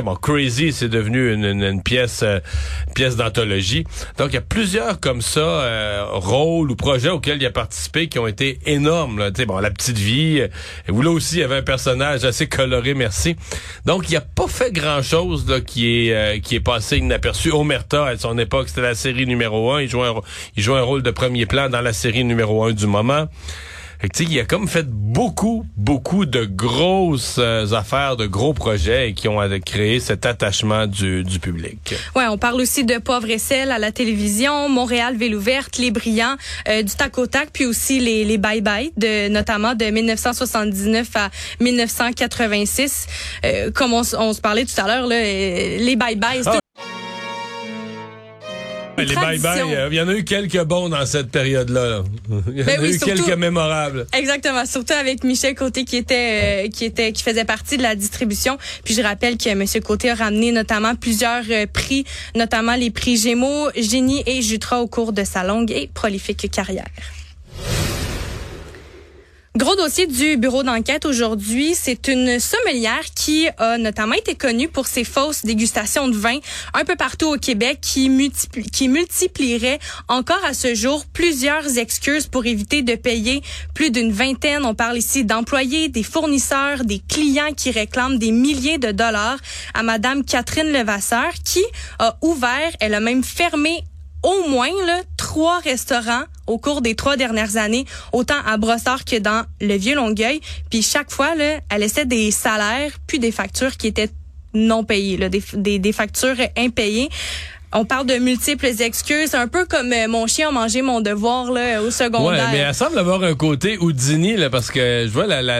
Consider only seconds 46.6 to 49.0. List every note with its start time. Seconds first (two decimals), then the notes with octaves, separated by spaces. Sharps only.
46.79 A#1 A#2 F#3 A3 A#4 C#5
47.61 A1 A2 A3
48.43 C2 C3 F#3 A3 C5 D#5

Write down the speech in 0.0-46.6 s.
Bon, Crazy, c'est devenu une, une- une pièce, euh, pièce d'anthologie. Donc, il y a plusieurs comme ça euh, rôles ou projets auxquels il a participé qui ont été énormes. Là. Bon, La Petite Vie, euh, où là aussi, il y avait un personnage assez coloré, merci. Donc, il a pas fait grand-chose là, qui est euh, qui est passé inaperçu. Omerta, à son époque, c'était la série numéro un. Il jouait un, il jouait un rôle de premier plan dans la série numéro un du moment. Tu sais, il a comme fait beaucoup, beaucoup de grosses euh, affaires, de gros projets qui ont créé cet attachement du, du public. Ouais, on parle aussi de Pauvre et sel à la télévision, Montréal Ville ouverte, Les Brillants, euh, du tac au tac, puis aussi les les Bye Bye, de notamment de 1979 à 1986. Euh, comme on, on se parlait tout à l'heure, euh, les Bye Bye, c'est Ah,